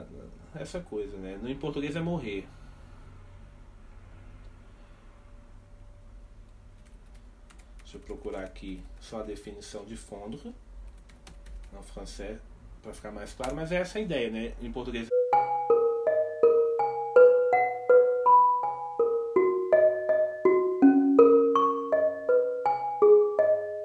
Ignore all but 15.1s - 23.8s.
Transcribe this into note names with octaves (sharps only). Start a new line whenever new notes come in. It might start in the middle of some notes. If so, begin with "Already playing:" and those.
Already playing: B4
G#5
A#4
D#5
A#4
G#5
B4
F#5
B4
B5
G#5
A#4
F#4
D#5
D#5
F#4
C#4
A#4
C#6
D#5
B4
G#5
G#4
D#5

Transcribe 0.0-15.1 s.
na, essa coisa, né? No, em português é morrer. Deixa eu procurar aqui só a definição de fondre. No francês, para ficar mais claro, mas é essa a ideia, né? Em português